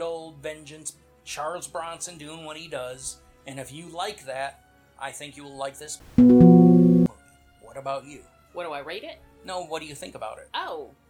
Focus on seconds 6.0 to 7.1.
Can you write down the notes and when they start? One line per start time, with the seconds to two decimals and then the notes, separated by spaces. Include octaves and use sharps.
6.18 B3
6.29 F#4
6.41 F3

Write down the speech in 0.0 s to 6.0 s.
old vengeance. Charles Bronson doing what he does. And if you like that, I think you will like this